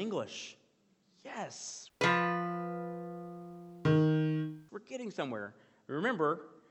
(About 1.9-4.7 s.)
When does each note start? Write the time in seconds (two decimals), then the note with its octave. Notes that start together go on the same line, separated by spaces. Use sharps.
2.01 F3 B4
3.85 D#3